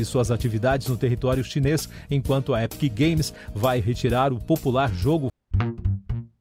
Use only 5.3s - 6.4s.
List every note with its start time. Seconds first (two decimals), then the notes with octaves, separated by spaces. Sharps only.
5.54 G2
5.60 A#2
5.78 F2
5.85 G2
6.09 A#2